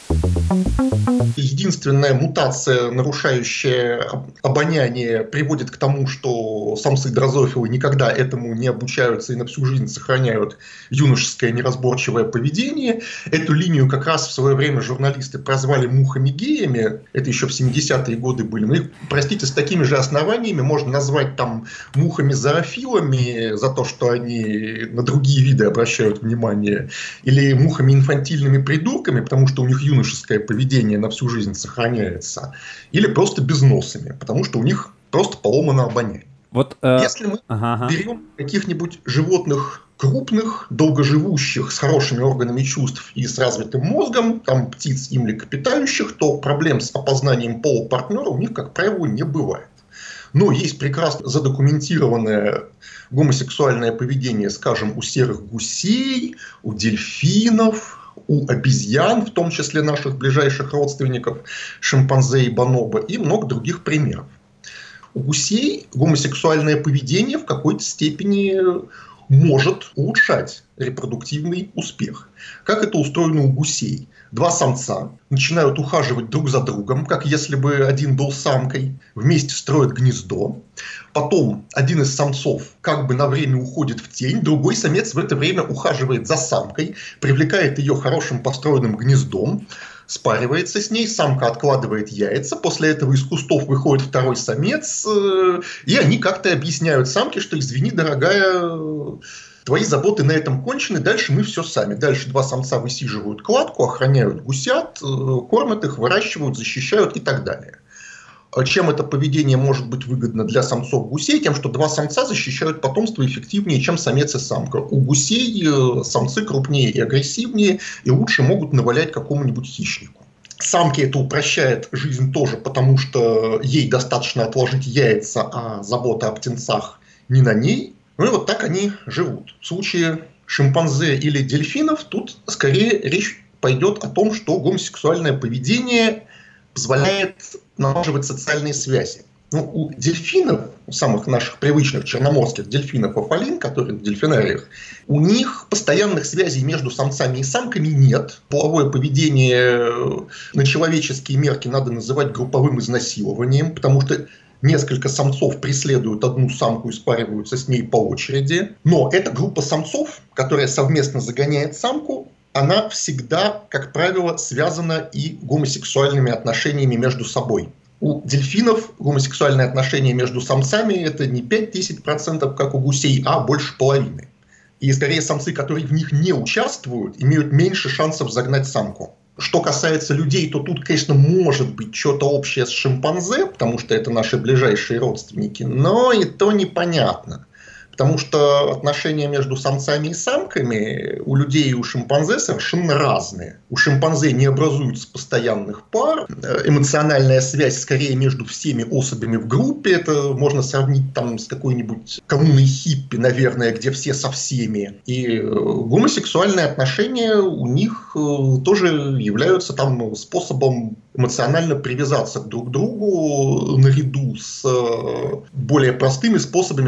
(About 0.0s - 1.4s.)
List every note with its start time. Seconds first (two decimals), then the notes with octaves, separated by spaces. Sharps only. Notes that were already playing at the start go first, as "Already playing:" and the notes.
0.10 D#2
0.24 F2
0.36 E2
0.51 F#3
0.66 A1
0.79 C4
0.92 G#2
1.07 B3
1.20 A#2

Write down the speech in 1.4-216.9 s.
Единственная мутация, нарушающая обоняние, приводит к тому, что самцы дрозофилы никогда этому не обучаются и на всю жизнь сохраняют юношеское неразборчивое поведение. Эту линию как раз в свое время журналисты прозвали мухами-геями. Это еще в 70-е годы были. Ну, простите, с такими же основаниями можно назвать там мухами-зоофилами за то, что они на другие виды обращают внимание, или мухами-инфантильными придурками, потому что у них юношеское поведение на всю жизнь сохраняется, или просто безносами, потому что у них просто поломано обоняние. Вот, э... Если мы ага, берем каких-нибудь животных крупных, долгоживущих, с хорошими органами чувств и с развитым мозгом, там птиц и млекопитающих, то проблем с опознанием полупартнера у них, как правило, не бывает. Но есть прекрасно задокументированное гомосексуальное поведение, скажем, у серых гусей, у дельфинов, у обезьян, в том числе наших ближайших родственников, шимпанзе и бонобо, и много других примеров. У гусей гомосексуальное поведение в какой-то степени может улучшать репродуктивный успех. Как это устроено у гусей? Два самца начинают ухаживать друг за другом, как если бы один был самкой, вместе строят гнездо. Потом один из самцов как бы на время уходит в тень, другой самец в это время ухаживает за самкой, привлекает ее хорошим построенным гнездом, спаривается с ней, самка откладывает яйца, после этого из кустов выходит второй самец, э, и они как-то объясняют самке, что извини, дорогая, твои заботы на этом кончены, дальше мы все сами. Дальше два самца высиживают кладку, охраняют гусят, э, кормят их, выращивают, защищают и так далее. А чем это поведение может быть выгодно для самцов гусей? Тем, что два самца защищают потомство эффективнее, чем самец и самка. У гусей э, самцы крупнее и агрессивнее, и лучше могут навалять какому-нибудь хищнику. Самке это упрощает жизнь тоже, потому что ей достаточно отложить яйца, а забота о птенцах не на ней. Ну и вот так они живут. В случае шимпанзе или дельфинов тут скорее речь пойдет о том, что гомосексуальное поведение позволяет налаживать социальные связи. Ну, у дельфинов, у самых наших привычных черноморских дельфинов афалин, которые в дельфинариях, у них постоянных связей между самцами и самками нет. Половое поведение на человеческие мерки надо называть групповым изнасилованием, потому что несколько самцов преследуют одну самку и спариваются с ней по очереди. Но эта группа самцов, которая совместно загоняет самку, она всегда, как правило, связана и гомосексуальными отношениями между собой. У дельфинов гомосексуальные отношения между самцами это не 5-10%, как у гусей, а больше половины. И скорее самцы, которые в них не участвуют, имеют меньше шансов загнать самку. Что касается людей, то тут, конечно, может быть что-то общее с шимпанзе, потому что это наши ближайшие родственники, но и то непонятно. Потому что отношения между самцами и самками у людей и у шимпанзе совершенно разные. У шимпанзе не образуются постоянных пар. Эмоциональная связь скорее между всеми особями в группе. Это можно сравнить там с какой-нибудь коммуной хиппи, наверное, где все со всеми. И э, гомосексуальные отношения у них э, тоже являются там способом эмоционально привязаться друг к другу наряду с э, более простыми способами,